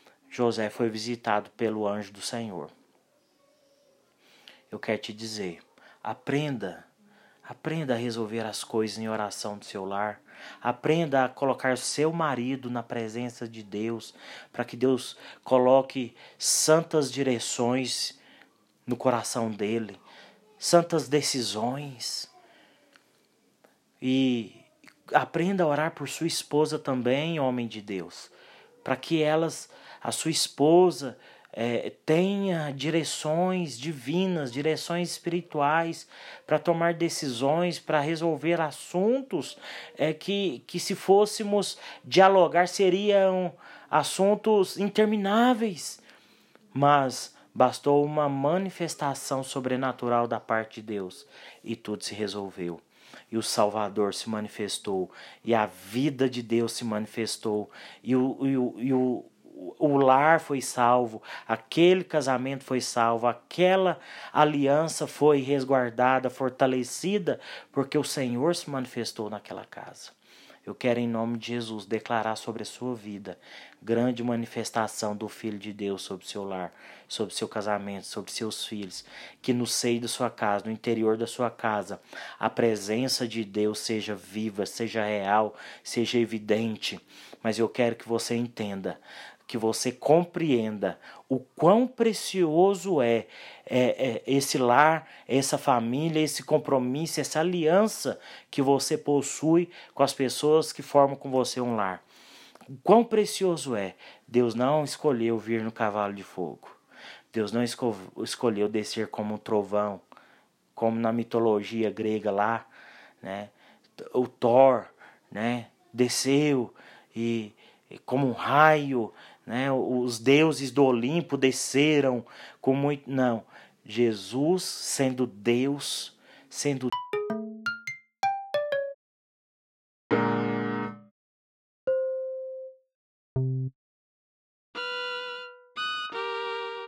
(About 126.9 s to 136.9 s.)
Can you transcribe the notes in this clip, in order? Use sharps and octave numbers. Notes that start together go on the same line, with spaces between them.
B5
G#4
A3
F6
C7
G5
D5
C#5
A#2 D3 G#3 A#3
C5
C3
B4 F6
D#6 F#6
G4 A#4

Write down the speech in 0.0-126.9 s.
José foi visitado pelo anjo do Senhor. Eu quero te dizer, aprenda, aprenda a resolver as coisas em oração do seu lar. Aprenda a colocar seu marido na presença de Deus, para que Deus coloque santas direções no coração dele, santas decisões. E aprenda a orar por sua esposa também, homem de Deus, para que elas, a sua esposa, é, tenha direções divinas, direções espirituais para tomar decisões, para resolver assuntos é, que, que, se fôssemos dialogar, seriam assuntos intermináveis. Mas bastou uma manifestação sobrenatural da parte de Deus e tudo se resolveu e o Salvador se manifestou, e a vida de Deus se manifestou, e o, e o, e o, o lar foi salvo, aquele casamento foi salvo, aquela aliança foi resguardada, fortalecida, porque o Senhor se manifestou naquela casa. Eu quero, em nome de Jesus, declarar sobre a sua vida grande manifestação do Filho de Deus sobre seu lar, sobre seu casamento, sobre seus filhos. Que no seio da sua casa, no interior da sua casa, a presença de Deus seja viva, seja real, seja evidente. Mas eu quero que você entenda que você compreenda o quão precioso é, é, é, esse lar, essa família, esse compromisso, essa aliança que você possui com as pessoas que formam com você um lar. Quão precioso é. Deus não escolheu vir no cavalo de fogo. Deus não esco escolheu descer como um trovão, como na mitologia grega lá, né? O Thor, né? Desceu e como um raio né? Os deuses do Olimpo desceram com muito. Não. Jesus, sendo Deus, sendo